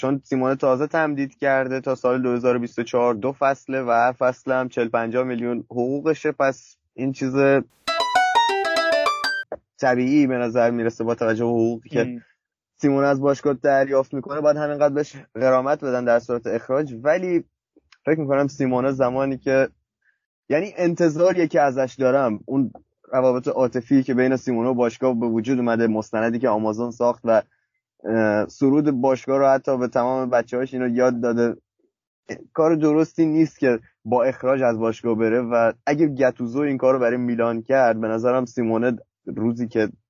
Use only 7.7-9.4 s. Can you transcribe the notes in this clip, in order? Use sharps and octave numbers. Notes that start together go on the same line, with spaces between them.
E4
B5
F#5
A#5
G4
E4
E4
D4
D6
G6